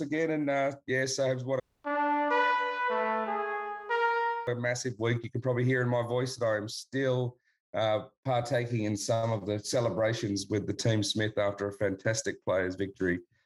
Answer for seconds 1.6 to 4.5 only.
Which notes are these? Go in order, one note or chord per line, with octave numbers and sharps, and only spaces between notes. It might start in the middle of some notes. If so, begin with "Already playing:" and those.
D4
B4
A3
G#4
A#4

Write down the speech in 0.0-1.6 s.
again. And uh, yeah, Sabes, what